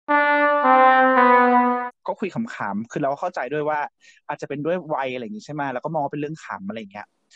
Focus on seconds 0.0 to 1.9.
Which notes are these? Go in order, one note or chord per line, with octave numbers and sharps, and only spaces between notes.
D4
C4
B3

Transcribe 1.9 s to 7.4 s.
ก็คุยขำๆคือเราก็เข้าใจด้วยว่าอาจจะเป็นด้วยวัยอะไรอย่างงี้ใช่ไหมแล้วก็มองว่าเป็นเรื่องขำอะไรอย่างเงี้ย